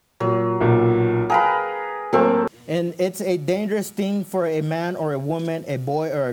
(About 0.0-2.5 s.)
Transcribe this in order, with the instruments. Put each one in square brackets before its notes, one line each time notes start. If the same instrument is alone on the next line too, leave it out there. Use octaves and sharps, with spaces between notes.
[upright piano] A#2 [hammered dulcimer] F#3
[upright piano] B1 A#2
[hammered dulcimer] G#4 A#4 B4 [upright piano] F5 G5 A#5
[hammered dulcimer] A2 C4 A4 [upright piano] F#3 A#3